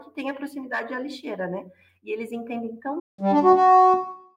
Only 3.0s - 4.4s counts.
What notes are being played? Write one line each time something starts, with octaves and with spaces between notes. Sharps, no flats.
G3
D4
F#4
F#4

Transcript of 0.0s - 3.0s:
que tenha proximidade à lixeira, né? E eles entendem tão